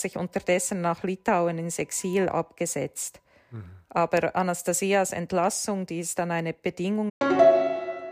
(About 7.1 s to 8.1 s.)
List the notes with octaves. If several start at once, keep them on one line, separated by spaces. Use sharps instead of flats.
C#4
F#4
E5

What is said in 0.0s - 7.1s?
sich unterdessen nach Litauen ins Exil abgesetzt. Mhm. Aber Anastasias Entlassung, die ist an eine Bedingung